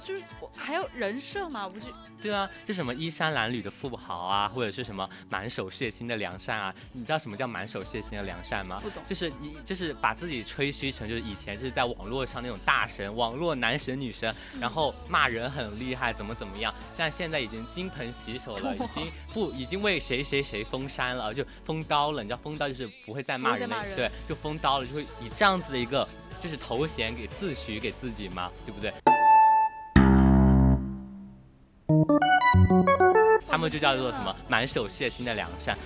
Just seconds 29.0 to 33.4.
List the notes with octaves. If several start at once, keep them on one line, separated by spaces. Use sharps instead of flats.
A5
C2
D#3
D4
F#5
B5
F#2
F#3
C#5
F#4
A4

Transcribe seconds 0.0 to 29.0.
就是还有人设吗？不是？对啊，就什么衣衫褴褛的富豪啊，或者是什么满手血腥的良善啊？你知道什么叫满手血腥的良善吗？不懂。就是一 就是把自己吹嘘成就是以前就是在网络上那种大神，网络男神女神，然后骂人很厉害，怎么怎么样？像。现在已经金盆洗手了， 已经不已经为谁谁谁封山了，就封刀了。你知道封刀就是不会再骂人了，对，就封刀了，就会以这样子的一个就是头衔给自诩给自己嘛，对不对？